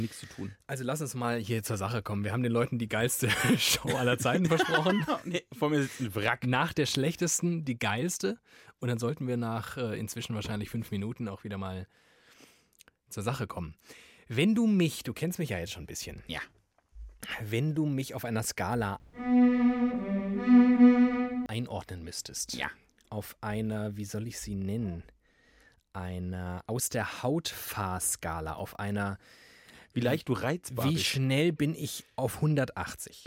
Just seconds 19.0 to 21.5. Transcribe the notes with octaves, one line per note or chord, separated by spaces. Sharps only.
B3
G3
B3
B3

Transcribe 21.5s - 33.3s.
einordnen müsstest. Ja. auf einer, wie soll ich sie nennen? Einer aus der Hautfahrskala, auf einer, Wie leicht du reizbar wie bist. schnell bin ich auf 180?